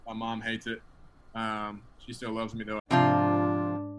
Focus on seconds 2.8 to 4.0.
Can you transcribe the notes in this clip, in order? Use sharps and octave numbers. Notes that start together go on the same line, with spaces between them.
G#2 C3 F3 D4 F4